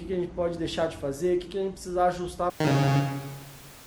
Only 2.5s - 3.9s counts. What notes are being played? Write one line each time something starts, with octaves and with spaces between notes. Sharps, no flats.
D#3
C#3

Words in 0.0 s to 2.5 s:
que, que a gente pode deixar de fazer, o que, que a gente precisa ajustar